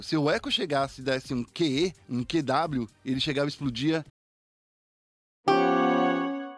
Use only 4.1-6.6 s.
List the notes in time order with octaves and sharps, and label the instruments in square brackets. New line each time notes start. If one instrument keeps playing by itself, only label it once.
[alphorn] F3 [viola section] B3 C#5 F#5 [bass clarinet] C#4 [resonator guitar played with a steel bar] G4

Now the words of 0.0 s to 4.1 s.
Se o eco chegasse e desse um QE, um QW, ele chegava, explodia